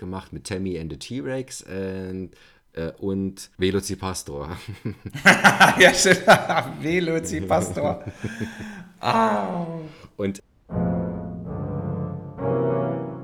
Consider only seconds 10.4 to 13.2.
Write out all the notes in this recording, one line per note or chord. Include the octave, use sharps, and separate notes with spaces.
A1 F2 B2 F3 G#3
C#2 G2 D3 F3
C3 E3 F#3 A#3 C#4